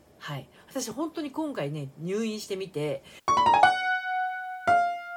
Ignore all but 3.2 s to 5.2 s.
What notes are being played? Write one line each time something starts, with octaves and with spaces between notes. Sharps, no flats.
C#6
B5
A#5
G#5
F#5
F5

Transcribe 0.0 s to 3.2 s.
はい。私本当に今回ね入院してみて